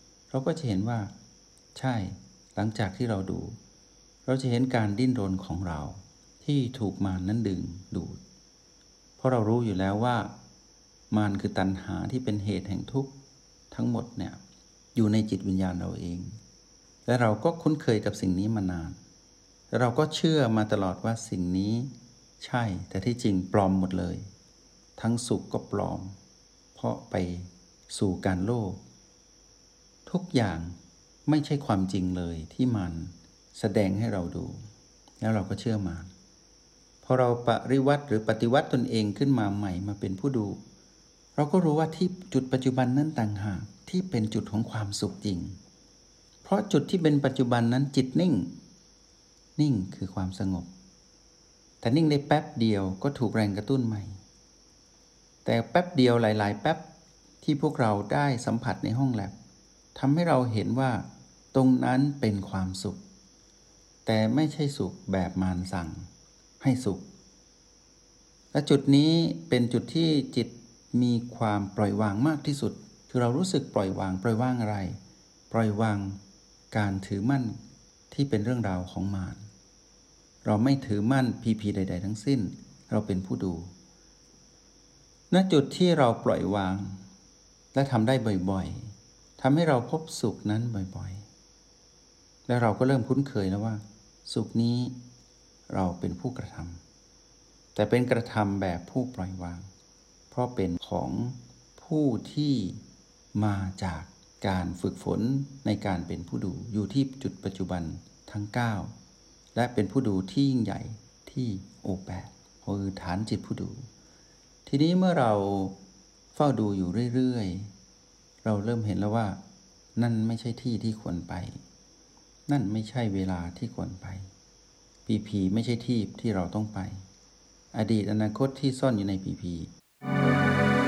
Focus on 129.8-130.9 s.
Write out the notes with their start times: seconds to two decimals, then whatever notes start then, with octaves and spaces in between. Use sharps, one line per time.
130.00 F#2 C#3 G#3 B3 D5 F#5
130.37 B4 D5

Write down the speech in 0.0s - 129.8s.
เราก็จะเห็นว่าใช่หลังจากที่เราดูเราจะเห็นการดิ้นรนของเราที่ถูกมารนนั้นดึงดูดเพราะเรารู้อยู่แล้วว่ามารคือตัณหาที่เป็นเหตุแห่งทุกข์ทั้งหมดเนี่ยอยู่ในจิตวิญญาณเราเองและเราก็คุ้นเคยกับสิ่งนี้มานานและเราก็เชื่อมาตลอดว่าสิ่งนี้ใช่ แต่ที่จริงปลอมหมดเลยทั้งสุขก็ปลอมเพราะไปสู่การโลภทุกอย่างไม่ใช่ความจริงเลยที่มันแสดงให้เราดูแล้วเราก็เชื่อมาพอเราปริวัติหรือปฏิวัติตนเองขึ้นมาใหม่มาเป็นผู้ดูเราก็รู้ว่าที่จุดปัจจุบันนั้นต่างหากที่เป็นจุดของความสุขจริงเพราะจุดที่เป็นปัจจุบันนั้นจิตนิ่งนิ่งคือความสงบแต่นิ่งได้แป๊บเดียวก็ถูกแรงกระตุ้นใหม่แต่แป๊บเดียวหลาย ๆ แป๊บที่พวกเราได้สัมผัสในห้องแลบทำให้เราเห็นว่าตรงนั้นเป็นความสุขแต่ไม่ใช่สุขแบบมารสั่งให้สุขและจุดนี้เป็นจุดที่จิตมีความปล่อยวางมากที่สุดคือเรารู้สึกปล่อยวาง ปล่อยวางอะไรปล่อยวางการถือมั่นที่เป็นเรื่องราวของมารเราไม่ถือมั่นพีพีใด ๆ ทั้งสิ้นเราเป็นผู้ดูณจุดที่เราปล่อยวางและทำได้บ่อยๆทำให้เราพบสุขนั้นบ่อยๆ และเราก็เริ่มคุ้นเคยแล้วว่าสุขนี้เราเป็นผู้กระทำแต่เป็นกระทำแบบผู้ปล่อยวางเพราะเป็นของผู้ที่มาจากการฝึกฝนในการเป็นผู้ดูอยู่ที่จุดปัจจุบันทั้ง 9 และเป็นผู้ดูที่ยิ่งใหญ่ ที่โอแปดคือฐานจิตผู้ดูทีนี้เมื่อเราเฝ้าดูอยู่เรื่อยๆ เราเริ่มเห็นแล้วว่านั่นไม่ใช่ที่ที่ควรไปนั่นไม่ใช่เวลาที่ควรไปปีพีไม่ใช่ที่ที่เราต้องไปอดีตอนาคตที่ซ่อนอยู่ในปีพี